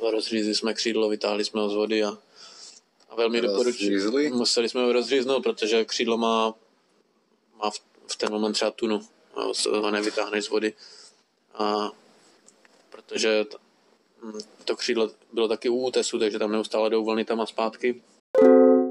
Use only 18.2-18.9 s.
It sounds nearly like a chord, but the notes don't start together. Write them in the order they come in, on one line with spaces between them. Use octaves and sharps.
C5 A4 C4 F#4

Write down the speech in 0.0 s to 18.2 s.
rozřízli jsme křídlo, vytáhli jsme ho z vody a, a velmi doporučuji. Museli jsme ho rozříznout, protože křídlo má, má v, v ten moment třeba tunu. Ho nevytáhneš z vody. A protože to, hm, to křídlo bylo taky u útesu, takže tam neustále jdou vlny tam a zpátky.